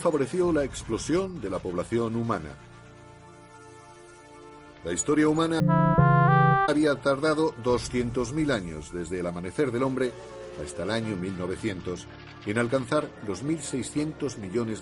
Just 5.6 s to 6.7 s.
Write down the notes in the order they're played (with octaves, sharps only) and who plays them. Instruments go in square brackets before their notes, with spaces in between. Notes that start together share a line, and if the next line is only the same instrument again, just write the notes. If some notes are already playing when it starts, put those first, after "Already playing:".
Already playing: [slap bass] D3 F3
[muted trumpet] E4
[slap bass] C#3 E3 [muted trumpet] F4
[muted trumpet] G4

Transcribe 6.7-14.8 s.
había tardado 200.000 años desde el amanecer del hombre hasta el año 1900 en alcanzar los 1.600 millones